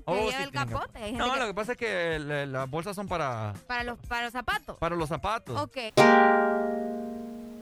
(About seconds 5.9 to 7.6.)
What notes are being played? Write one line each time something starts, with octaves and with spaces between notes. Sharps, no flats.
G#3 A#3 G4 A#4